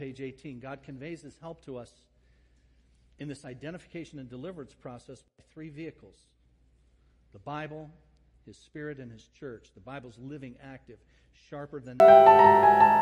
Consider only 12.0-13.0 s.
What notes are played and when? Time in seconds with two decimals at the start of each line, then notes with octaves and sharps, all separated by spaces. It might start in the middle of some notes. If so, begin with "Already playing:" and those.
Already playing: G3 E5 F#5
12.08 G5
12.26 A5
12.39 A#5
12.44 A5
12.63 G#5
12.80 A5